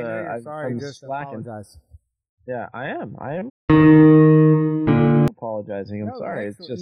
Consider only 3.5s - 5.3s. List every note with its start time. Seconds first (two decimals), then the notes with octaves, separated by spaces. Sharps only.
3.70 D#3
4.87 A#2 D3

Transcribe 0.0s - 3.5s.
you're sorry. I'm just slacking. apologize. Yeah, I am. I am